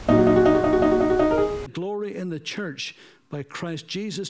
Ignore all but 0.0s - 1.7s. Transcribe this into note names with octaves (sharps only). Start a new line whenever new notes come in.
A#2 F#3 D#4
F#4
D#4
F#4
D#4
F#4
D#4
F#4
D#4
F#4
D#4
F#4
D#4
A#4
G#4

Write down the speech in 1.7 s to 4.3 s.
glory in the church by Christ Jesus